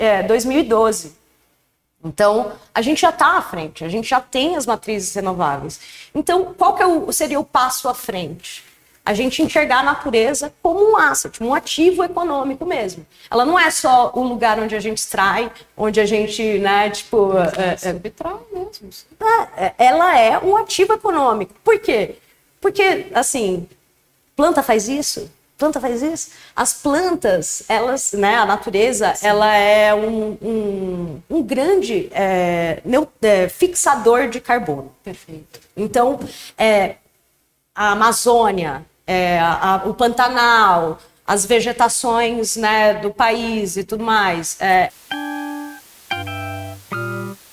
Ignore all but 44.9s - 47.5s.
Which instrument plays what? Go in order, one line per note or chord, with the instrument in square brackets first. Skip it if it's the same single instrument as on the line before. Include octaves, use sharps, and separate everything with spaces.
[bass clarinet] D4 [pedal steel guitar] G5 G#5
[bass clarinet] G2 [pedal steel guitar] F4 G5
[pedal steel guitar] E5 G5
[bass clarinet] A#2 [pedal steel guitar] G3 D#6 F6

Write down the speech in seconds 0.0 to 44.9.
É, então, a gente já está à frente, a gente já tem as matrizes renováveis. Então, qual que é o, seria o passo à frente? A gente enxergar a natureza como um asset, um ativo econômico mesmo. Ela não é só o lugar onde a gente extrai, onde a gente, né, tipo... É, é, subtrai mesmo. É, ela é um ativo econômico. Por quê? Porque, assim, planta faz isso, planta faz isso? As plantas, elas, né, a natureza, Sim. ela é um, um, um grande é, é, fixador de carbono. Perfeito. Então, é, a Amazônia, é, a, o Pantanal, as vegetações né, do país e tudo mais, é,